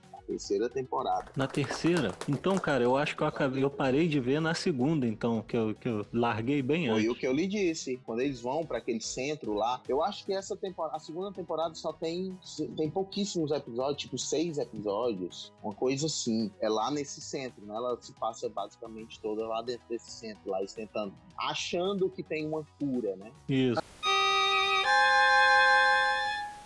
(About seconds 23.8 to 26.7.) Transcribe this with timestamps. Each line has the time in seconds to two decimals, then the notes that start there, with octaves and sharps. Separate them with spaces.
24.03 G4 D#6
24.86 C5 G#5 A6